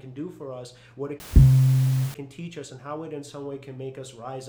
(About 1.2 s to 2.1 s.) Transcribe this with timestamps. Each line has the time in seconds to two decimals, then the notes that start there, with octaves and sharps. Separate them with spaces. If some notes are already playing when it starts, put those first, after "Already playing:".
1.36 C3